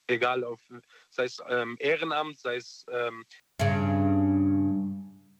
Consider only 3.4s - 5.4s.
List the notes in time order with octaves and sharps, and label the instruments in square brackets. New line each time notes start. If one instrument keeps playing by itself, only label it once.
[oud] G2 C#3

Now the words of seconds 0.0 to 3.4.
Egal, auf, sei es ähm, Ehrenamt, sei es ähm,